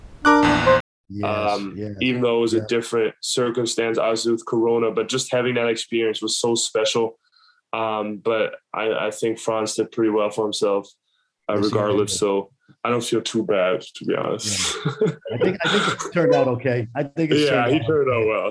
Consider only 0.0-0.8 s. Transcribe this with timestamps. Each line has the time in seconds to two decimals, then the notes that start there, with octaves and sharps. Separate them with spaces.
0.25 D4 A#4 D6 F#6
0.43 A#1 E2
0.67 C5